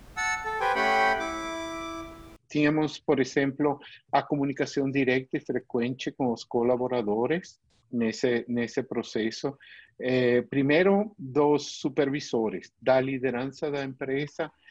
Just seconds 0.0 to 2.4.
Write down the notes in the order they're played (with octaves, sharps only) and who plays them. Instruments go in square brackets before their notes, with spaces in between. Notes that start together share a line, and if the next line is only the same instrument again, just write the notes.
[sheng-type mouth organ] F#5 A5 E6
A4
G4 B4 C5 G5 G#5
A3 C#4 G4 F#5 G5 B5
E4 D6